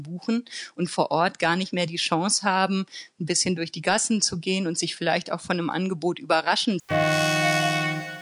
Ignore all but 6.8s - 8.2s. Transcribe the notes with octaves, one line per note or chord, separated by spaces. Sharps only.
D#3 F3 F#4 F5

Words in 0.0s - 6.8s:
buchen und vor Ort gar nicht mehr die Chance haben, ein bisschen durch die Gassen zu gehen und sich vielleicht auch von einem Angebot überraschen